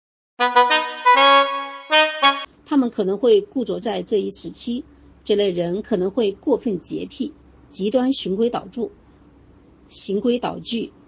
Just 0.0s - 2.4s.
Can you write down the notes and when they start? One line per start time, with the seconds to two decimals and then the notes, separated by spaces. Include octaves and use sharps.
0.40 B3 B4
0.56 B3 B4
0.71 D#4 D#5
1.06 B4
1.16 C#4 C#5
1.92 D#4 D#5
2.23 C#4 C#5